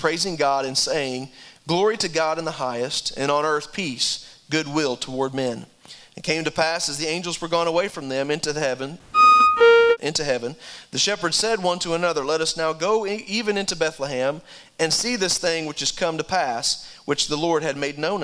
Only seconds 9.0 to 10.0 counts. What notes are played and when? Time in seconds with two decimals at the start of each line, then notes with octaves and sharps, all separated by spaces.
9.15 D#6
9.58 A#4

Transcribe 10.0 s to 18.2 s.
into heaven, the shepherds said one to another, Let us now go even into Bethlehem and see this thing which is come to pass, which the Lord had made known